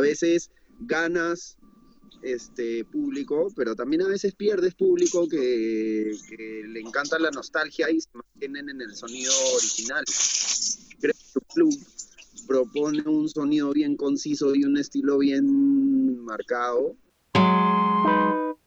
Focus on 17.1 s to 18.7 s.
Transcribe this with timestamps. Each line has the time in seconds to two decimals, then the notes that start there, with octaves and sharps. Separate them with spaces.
17.35 F#3 G#3 C6
18.04 D#4 B4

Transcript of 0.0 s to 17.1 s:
veces ganas este público, pero también a veces pierdes público que, le encanta la nostalgia y se mantienen en el sonido original. Creo que Plug propone un sonido bien conciso y un estilo bien marcado,